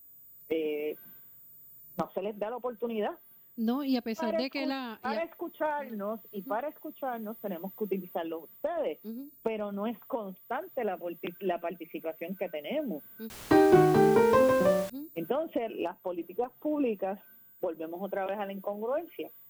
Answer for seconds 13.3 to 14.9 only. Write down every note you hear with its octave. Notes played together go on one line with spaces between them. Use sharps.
D#4 G4
D#3 F#4
A3 G4
A3 A#4
C5
C4
C5
F#3
D5